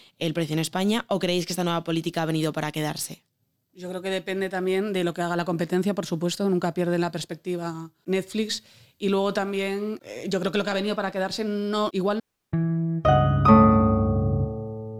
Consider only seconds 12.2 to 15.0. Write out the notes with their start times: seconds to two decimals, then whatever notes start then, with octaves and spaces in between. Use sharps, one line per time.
12.53 E3
13.05 C#2 G2 C#3 D#5 F#5
13.45 A2 D#6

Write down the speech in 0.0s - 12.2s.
el precio en España, o creéis que esta nueva política ha venido para quedarse? Yo creo que depende también de lo que haga la competencia, por supuesto, nunca pierden la perspectiva Netflix. Y luego también, eh, yo creo que lo que ha venido para quedarse no, igual